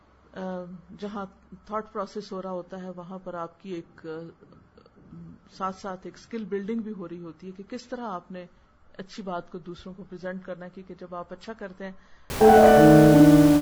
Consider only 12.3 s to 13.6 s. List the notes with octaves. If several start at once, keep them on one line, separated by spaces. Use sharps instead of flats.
A3 G5
F#5
D#5
D5 F#5
D#3
D4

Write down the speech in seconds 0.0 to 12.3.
جہاں تھاٹ پروسیس ہو رہا ہوتا ہے، وہاں پر آپ کی ایک ساتھ ساتھ ایک اسکل بلڈنگ بھی ہو رہی ہوتی ہے کہ کس طرح آپ نے اچھی بات کو دوسروں کو پرزینٹ کرنا ہے، کیونکہ جب آپ اچھا کرتے ہیں